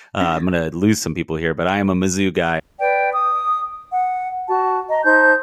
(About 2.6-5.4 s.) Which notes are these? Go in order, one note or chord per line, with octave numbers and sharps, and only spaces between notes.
B4 D5 G5
D#6
F#5
F#4 A5
D#5 A#5
D#4 C5 A5 G6